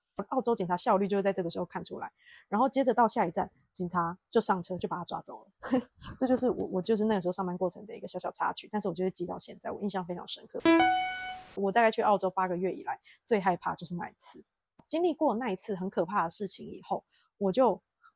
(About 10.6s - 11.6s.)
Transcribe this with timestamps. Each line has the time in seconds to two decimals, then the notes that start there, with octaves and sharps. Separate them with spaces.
10.65 E4
10.80 F#5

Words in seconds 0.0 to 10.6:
澳洲警察效率就会在这个时候看出来，然后接着到下一站，警察就上车就把他抓走了。这就是我我就是那个时候上班过程的一个小小插曲，但是我觉得记到现在，我印象非常深刻。